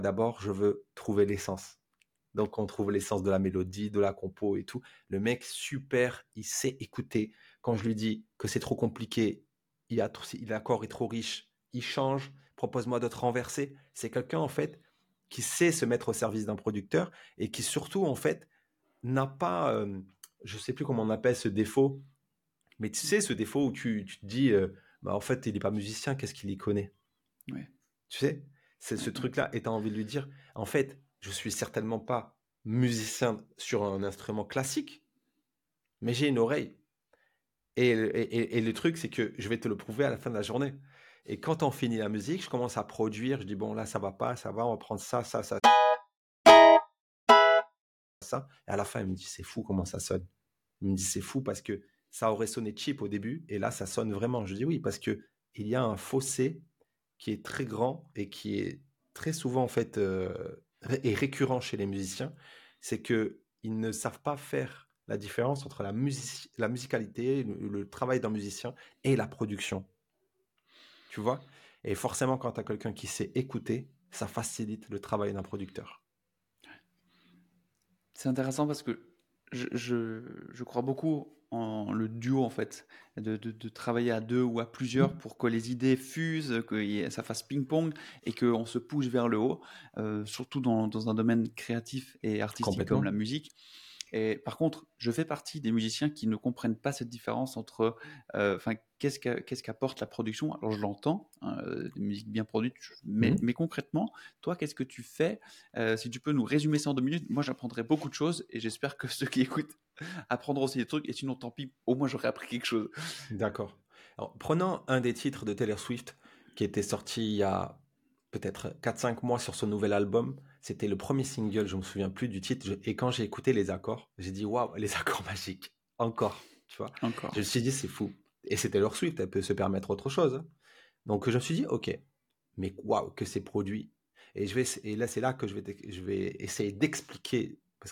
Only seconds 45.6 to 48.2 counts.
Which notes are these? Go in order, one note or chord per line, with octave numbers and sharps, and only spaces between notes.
B4 D#5 G#5
E4 G#4 D#5 A#5
G#4 B4 E5 B5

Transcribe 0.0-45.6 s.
D'abord, je veux trouver l'essence. Donc on trouve l'essence de la mélodie, de la compo et tout. Le mec super, il sait écouter. Quand je lui dis que c'est trop compliqué, il a l'accord est trop riche, il change, propose-moi d'autres renverser. C'est quelqu'un en fait qui sait se mettre au service d'un producteur et qui surtout en fait n'a pas, euh, je sais plus comment on appelle ce défaut, mais tu sais ce défaut où tu, te dis, euh, bah en fait il n'est pas musicien, qu'est-ce qu'il y connaît? Ouais. Tu sais, c'est ce truc-là et tu as envie de lui dire, en fait je suis certainement pas musicien sur un instrument classique, mais j'ai une oreille. Et, le truc, c'est que je vais te le prouver à la fin de la journée. Et quand on finit la musique, je commence à produire. Je dis, bon, là, ça va pas, ça va, on va prendre ça, ça, ça,